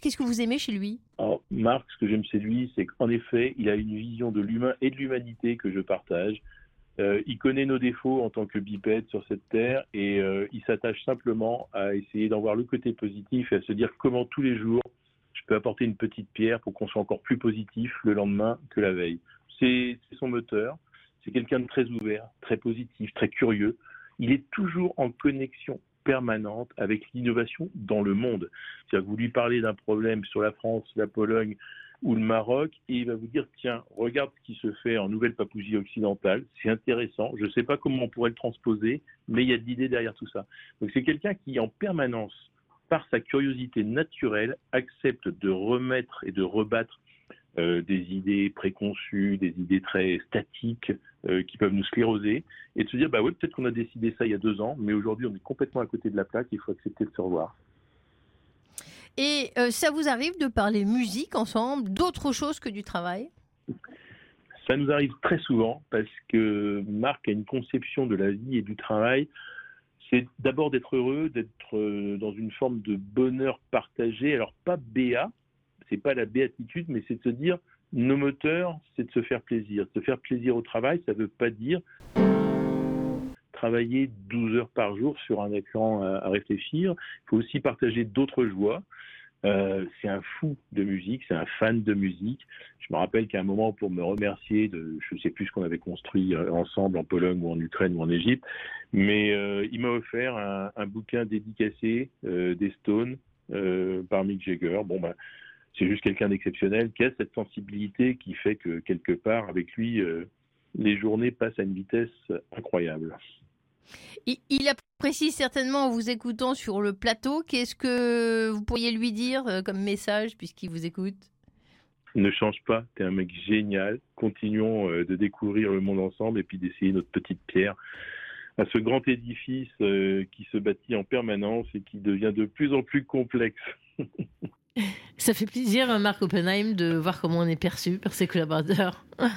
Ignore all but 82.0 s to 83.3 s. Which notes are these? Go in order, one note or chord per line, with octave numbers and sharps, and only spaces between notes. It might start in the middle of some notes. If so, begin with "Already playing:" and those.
C3 D#3 G3 A3 A#3 C4